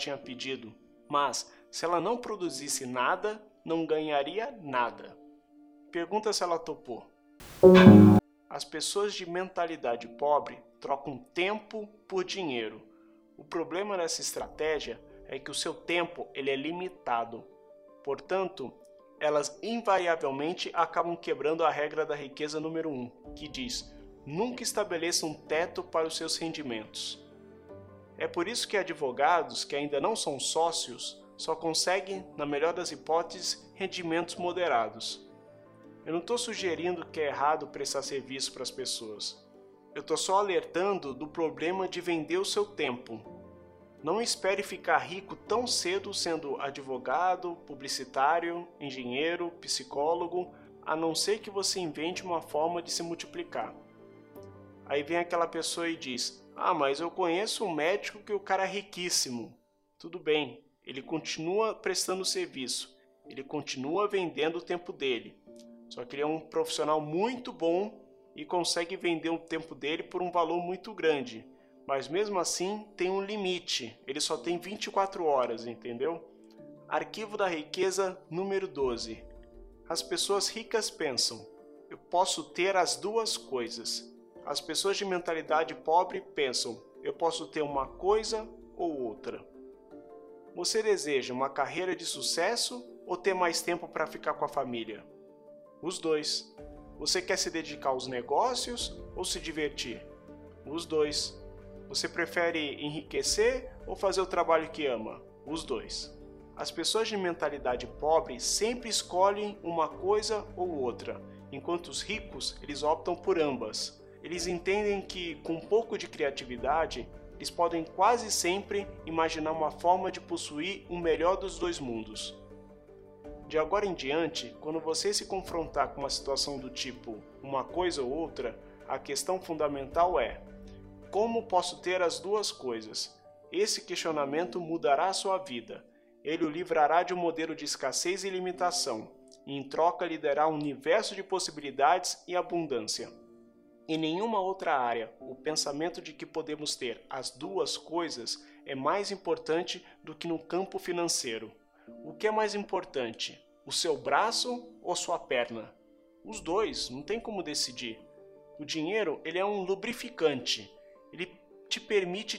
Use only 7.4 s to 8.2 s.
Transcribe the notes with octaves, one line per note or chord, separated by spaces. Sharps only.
F#3
G#2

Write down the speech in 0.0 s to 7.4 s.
tinha pedido, mas se ela não produzisse nada, não ganharia nada. Pergunta se ela topou.